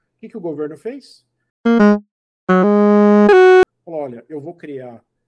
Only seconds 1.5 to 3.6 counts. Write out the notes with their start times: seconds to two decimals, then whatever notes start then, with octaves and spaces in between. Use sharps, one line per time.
1.65 A#3
1.79 G#3
2.49 F#3
2.63 G#3
3.29 G#4
3.33 F#4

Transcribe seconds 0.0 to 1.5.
O que, que o governo fez?